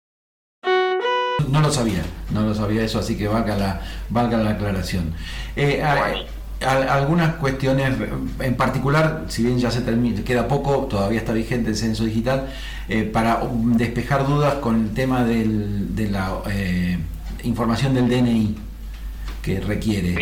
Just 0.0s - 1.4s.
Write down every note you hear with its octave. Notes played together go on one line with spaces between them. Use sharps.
F#4
B4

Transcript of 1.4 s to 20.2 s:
no, lo sabía, no lo sabía eso, así que valga la, valga la aclaración. Eh, algunas cuestiones, en particular, si bien ya se termina, queda poco, todavía está vigente el censo digital, para despejar dudas con el tema del, de la información del DNI que requiere.